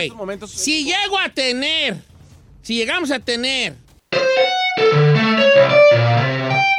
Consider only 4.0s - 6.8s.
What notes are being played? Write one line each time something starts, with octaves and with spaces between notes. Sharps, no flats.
C5
F#5
A4
D3
A3
C#5
C2
D5
A#2
C3
G5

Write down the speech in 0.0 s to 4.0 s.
estos momentos. Si llego a tener, si llegamos a tener,